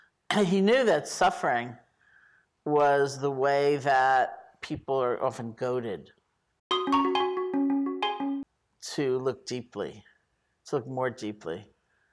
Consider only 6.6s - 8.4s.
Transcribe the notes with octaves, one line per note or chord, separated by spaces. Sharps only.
F#4 C6 D#6
C#4
A#5 C#6
F#4
F#4 G#5 C6
F#4
C#4
C#4
F#4
G#4 G#5 C6
C#4